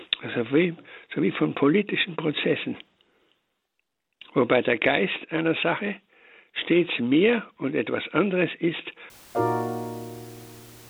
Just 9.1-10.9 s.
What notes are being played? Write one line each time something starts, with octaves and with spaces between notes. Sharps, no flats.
A#2 D#4 F#4 A#4 D5 F5